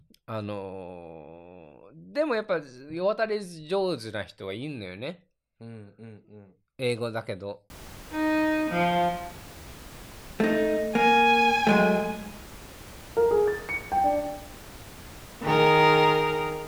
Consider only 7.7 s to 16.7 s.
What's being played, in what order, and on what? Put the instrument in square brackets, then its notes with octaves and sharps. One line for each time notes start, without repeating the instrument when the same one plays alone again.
[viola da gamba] D#4
F3
[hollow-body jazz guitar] A3 D#4
[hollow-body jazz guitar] A#3 [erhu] G#5
[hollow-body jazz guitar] F#3 G#3 A3
[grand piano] A#4
G#4
A6
C#7
G5
D4
[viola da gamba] D#3 G#4 A#4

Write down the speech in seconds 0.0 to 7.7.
あのーでもやっぱ、世渡り上手な人はいんのよね。うんうん英語だけど。